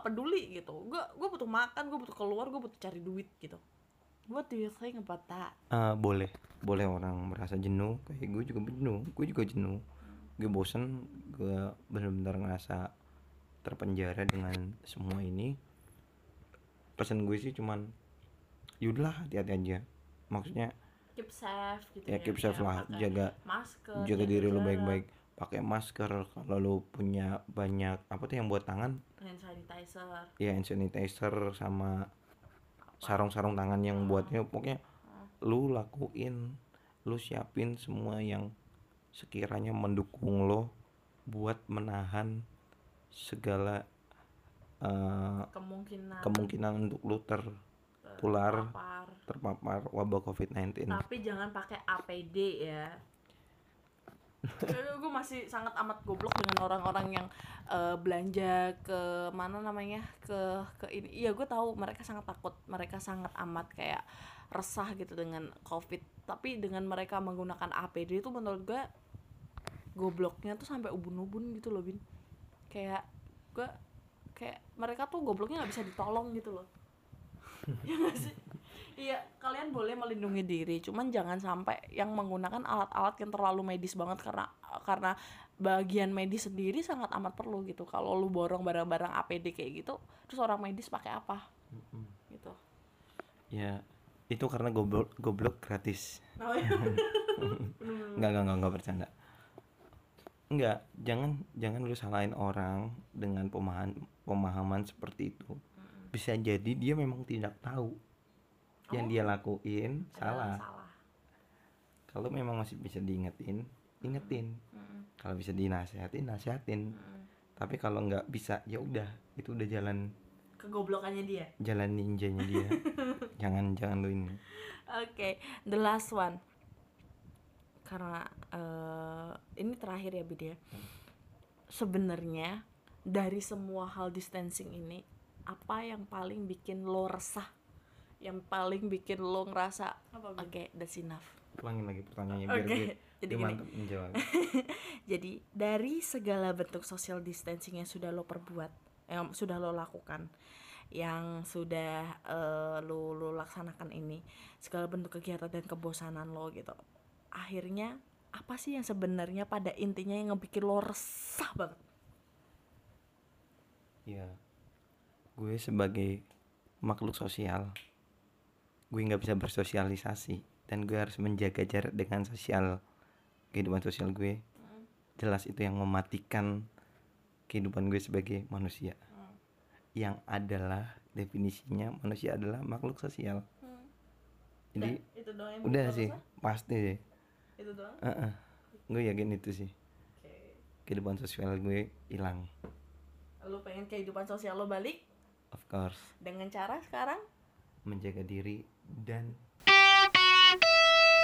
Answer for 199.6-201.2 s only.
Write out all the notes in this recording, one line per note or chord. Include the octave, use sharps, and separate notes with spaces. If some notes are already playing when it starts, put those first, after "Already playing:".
G4
F#4
E5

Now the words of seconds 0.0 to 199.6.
peduli gitu. Gue gue butuh makan gue butuh keluar gue butuh cari duit gitu. What do you think about Eh, boleh. Boleh orang merasa jenuh kayak gue juga jenuh gue juga jenuh gue bosen gue bener-bener ngerasa terpenjara dengan semua ini. Pesan gue sih cuman yaudahlah hati-hati aja. Maksudnya keep safe gitu ya keep safe kayak lah. jaga masker jaga diri lu jarak, baik-baik. Pakai masker kalau lu punya banyak apa tuh yang buat tangan? Hand sanitizer. Ya hand sanitizer sama sarung-sarung tangan yang buatnya. Pokoknya lu lakuin lu siapin semua yang sekiranya mendukung lo buat menahan segala eh, kemungkinan kemungkinan untuk lo tertular terpapar. terpapar wabah COVID-19. tapi jangan pakai APD ya gue masih sangat amat goblok dengan orang-orang yang eh, belanja ke mana namanya ke ke ini iya gue tahu mereka sangat takut mereka sangat amat kayak resah gitu dengan covid tapi dengan mereka menggunakan APD itu menurut gue gobloknya tuh sampai ubun-ubun gitu loh bin. Kayak gue kayak mereka tuh gobloknya nggak bisa ditolong gitu loh. Ya nggak sih? Iya kalian boleh melindungi diri cuman jangan sampai yang menggunakan alat-alat yang terlalu medis banget karena karena bagian medis sendiri sangat amat perlu gitu. Kalau lu borong barang-barang APD kayak gitu terus orang medis pakai apa? Gitu. Ya, itu karena goblok goblok gratis. oh, iya. Enggak, enggak, enggak, enggak bercanda. Enggak, jangan jangan lu salahin orang dengan pemahaman pemahaman seperti itu. Bisa jadi dia memang tidak tahu yang dia lakuin Adalah salah. salah Kalau memang masih bisa diingetin, ingetin. Kalau bisa dinasehatin, nasehatin. Tapi kalau nggak bisa, ya udah, itu udah jalan kegoblokannya dia jalan ninjanya dia. jangan jangan lu ini. Oke, the last one. Karena eh, ini terakhir ya Bid ya. Sebenarnya dari semua hal distancing ini, apa yang paling bikin lo resah? Yang paling bikin lo ngerasa, oke, that's enough. Ulangin lagi pertanyaannya biar gue jadi dia gini. mantap menjawab. Jadi dari segala bentuk social distancing yang sudah lo perbuat, yang sudah lo lakukan, yang sudah eh, lo lo laksanakan ini, segala bentuk kegiatan dan kebosanan lo gitu, akhirnya apa sih yang sebenarnya pada intinya yang ngebikin lo resah banget? Ya, gue sebagai makhluk sosial, gue nggak bisa bersosialisasi dan gue harus menjaga jarak dengan sosial kehidupan sosial gue. Jelas itu yang mematikan kehidupan gue sebagai manusia. Yang adalah definisinya manusia adalah makhluk sosial. Jadi itu doang yang udah sih pasti deh. Itu doang. Heeh. Gue yakin itu sih Oke. kehidupan sosial gue hilang. Lo pengen kehidupan sosial lo balik Of course. dengan cara sekarang? menjaga diri dan